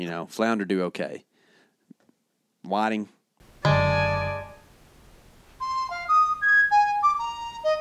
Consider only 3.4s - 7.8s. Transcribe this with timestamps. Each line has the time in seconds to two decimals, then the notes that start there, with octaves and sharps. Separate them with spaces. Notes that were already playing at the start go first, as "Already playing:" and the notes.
3.65 F#1 D3 G#3 D5 G#5 A5
5.60 C6
5.90 F5
6.08 D#6
6.42 G#6
6.71 G#5
7.03 D6
7.19 A#5
7.64 D#5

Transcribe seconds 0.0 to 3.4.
You know, flounder do okay. Whiting,